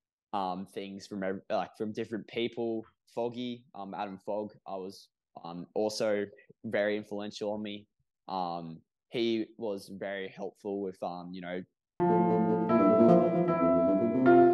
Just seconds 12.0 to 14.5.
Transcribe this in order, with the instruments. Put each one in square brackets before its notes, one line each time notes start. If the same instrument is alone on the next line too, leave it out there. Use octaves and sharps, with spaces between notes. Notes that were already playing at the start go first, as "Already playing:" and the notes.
Already playing: [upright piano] F3
[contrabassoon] A2
A2
A2
[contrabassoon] A#2 [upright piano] E4
[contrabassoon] G2
A2
A#2
F3
E3
F3
[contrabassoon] E3 [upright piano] E4
[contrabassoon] F2
F2
G2
A#2
C3
[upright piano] F4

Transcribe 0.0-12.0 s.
um, things from like from different people. Foggy, um, Adam Fogg, I was um, also very influential on me. Um, he was very helpful with um, you know